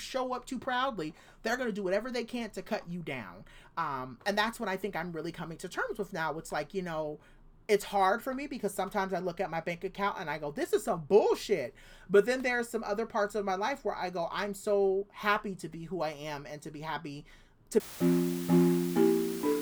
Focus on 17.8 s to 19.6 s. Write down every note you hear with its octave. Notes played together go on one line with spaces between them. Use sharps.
F3 C4 F4
F3 C4 F4
A#3 E4 G4
D4 A4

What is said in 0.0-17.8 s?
show up too proudly, they're going to do whatever they can to cut you down. Um, and that's what I think I'm really coming to terms with now. It's like, you know, it's hard for me because sometimes I look at my bank account and I go, this is some bullshit. But then there's some other parts of my life where I go, I'm so happy to be who I am and to be happy to